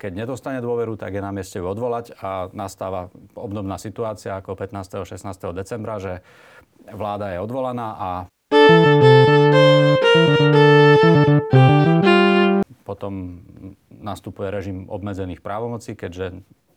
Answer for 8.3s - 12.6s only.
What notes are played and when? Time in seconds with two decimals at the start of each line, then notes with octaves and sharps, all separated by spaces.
8.52 D4 A4
8.69 E3
8.86 D3
9.01 C3 A4
9.27 D3
9.52 C5
10.02 A#4
10.15 E3
10.27 D3
10.39 D3
10.53 A4
11.03 E3
11.15 D3
11.27 D3
11.52 C3 G4
11.69 D3
11.86 E3
12.02 G3 F4